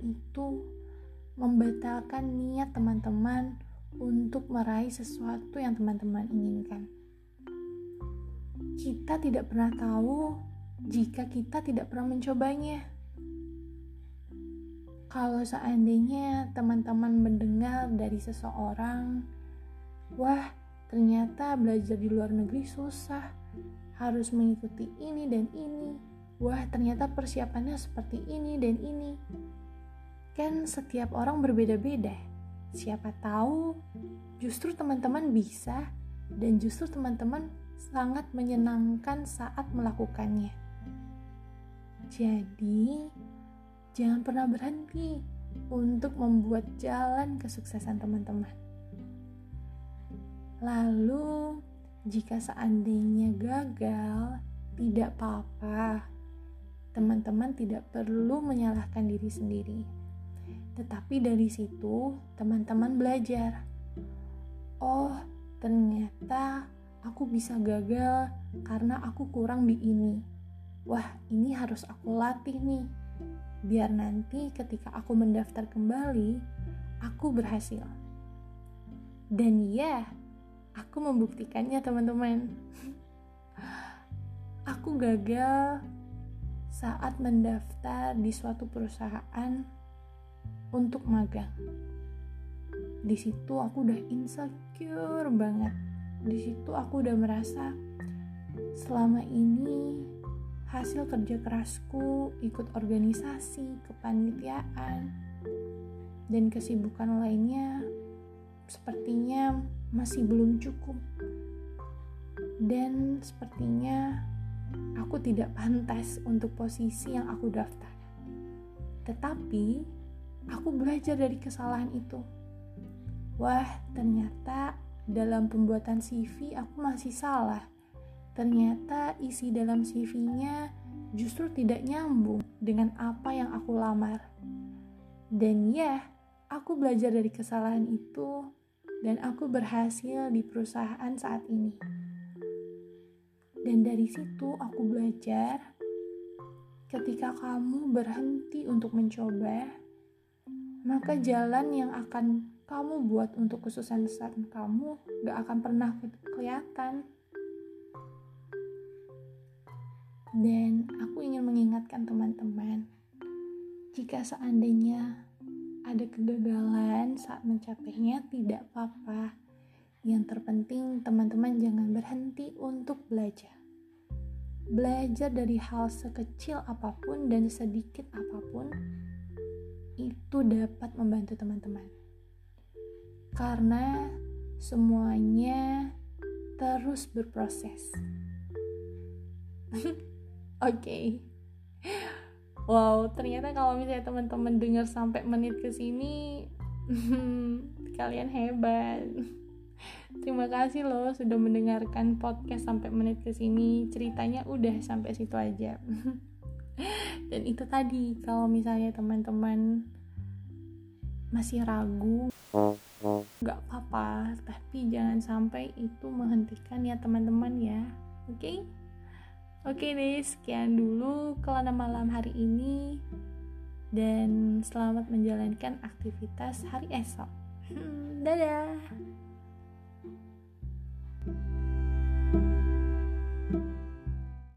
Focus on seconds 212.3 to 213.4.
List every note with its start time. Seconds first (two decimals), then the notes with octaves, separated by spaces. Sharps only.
212.54 G#2
213.03 G#2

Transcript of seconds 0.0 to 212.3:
itu membatalkan niat teman-teman untuk meraih sesuatu yang teman-teman inginkan. Kita tidak pernah tahu jika kita tidak pernah mencobanya. Kalau seandainya teman-teman mendengar dari seseorang, "Wah, ternyata belajar di luar negeri susah." Harus mengikuti ini dan ini. Wah, ternyata persiapannya seperti ini dan ini. Kan setiap orang berbeda-beda. Siapa tahu justru teman-teman bisa dan justru teman-teman sangat menyenangkan saat melakukannya. Jadi, jangan pernah berhenti untuk membuat jalan kesuksesan teman-teman. Lalu, jika seandainya gagal, tidak apa-apa. teman-teman tidak perlu menyalahkan diri sendiri. Tetapi dari situ, teman-teman belajar. Oh, ternyata aku bisa gagal karena aku kurang di ini. Wah, ini harus aku latih nih. Biar nanti ketika aku mendaftar kembali, aku berhasil. Dan ya, aku membuktikannya teman-teman. aku gagal saat mendaftar di suatu perusahaan untuk magang. Di situ aku udah insecure banget. Di situ aku udah merasa selama ini hasil kerja kerasku ikut organisasi, kepanitiaan, dan kesibukan lainnya sepertinya masih belum cukup. Dan sepertinya aku tidak pantas untuk posisi yang aku daftar. Tetapi aku belajar dari kesalahan itu. Wah, ternyata dalam pembuatan CV aku masih salah. Ternyata isi dalam CV-nya justru tidak nyambung dengan apa yang aku lamar. Dan ya, aku belajar dari kesalahan itu dan aku berhasil di perusahaan saat ini. Dan dari situ aku belajar ketika kamu berhenti untuk mencoba, maka jalan yang akan kamu buat untuk kesuksesan kamu gak akan pernah kelihatan. Dan aku ingin mengingatkan teman-teman, jika seandainya ada kegagalan saat mencapainya, tidak apa-apa. Yang terpenting, teman-teman jangan berhenti untuk belajar. Belajar dari hal sekecil apa pun dan sedikit apa pun itu dapat membantu teman-teman, karena semuanya terus berproses. Oke, okay. Wow, ternyata kalau misalnya teman-teman dengar sampai menit ke sini, kalian hebat. Terima kasih loh sudah mendengarkan podcast sampai menit ke sini. Ceritanya udah sampai situ aja. Dan itu tadi kalau misalnya teman-teman masih ragu